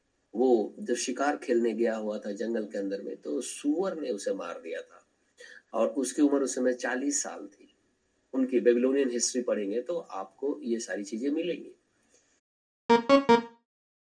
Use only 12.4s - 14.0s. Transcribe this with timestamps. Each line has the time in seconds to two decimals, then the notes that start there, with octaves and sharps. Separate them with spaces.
12.90 A#3
13.09 C#4
13.29 A#3